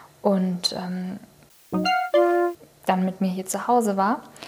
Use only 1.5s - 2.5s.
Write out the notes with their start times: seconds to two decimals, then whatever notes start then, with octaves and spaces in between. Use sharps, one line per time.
1.72 A1 F#3 D#4
1.85 F5 F#5 F6 C7
2.14 F4 D5 C6